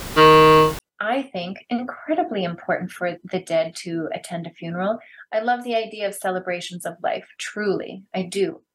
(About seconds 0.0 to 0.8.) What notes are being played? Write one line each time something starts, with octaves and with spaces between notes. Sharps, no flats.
D#3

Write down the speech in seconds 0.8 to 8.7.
I think, incredibly important for the dead to attend a funeral. I love the idea of celebrations of life, truly, I do.